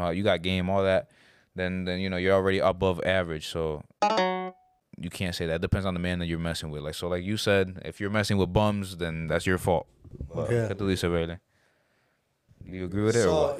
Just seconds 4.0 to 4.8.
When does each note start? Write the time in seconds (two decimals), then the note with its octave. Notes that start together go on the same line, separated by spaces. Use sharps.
4.02 G#3
4.10 A3
4.17 F#3